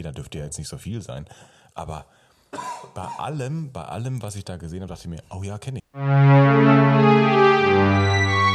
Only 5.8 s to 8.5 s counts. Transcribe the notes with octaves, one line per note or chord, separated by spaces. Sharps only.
C#3
A3
G#4
G4
G2
B6
C#6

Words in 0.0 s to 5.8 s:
da dürfte ja jetzt nicht so viel sein. Aber bei allem, bei allem, was ich da gesehen habe, dachte ich mir, oh ja, kenne